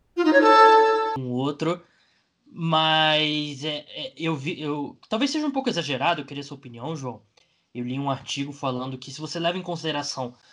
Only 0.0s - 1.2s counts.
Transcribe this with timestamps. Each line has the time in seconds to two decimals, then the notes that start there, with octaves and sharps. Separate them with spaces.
0.16 F4
0.24 D#4
0.32 C#5
0.40 A4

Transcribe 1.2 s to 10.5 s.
o outro. Mas é, é, eu vi, eu talvez seja um pouco exagerado, eu queria sua opinião, João. Eu li um artigo falando que se você leva em consideração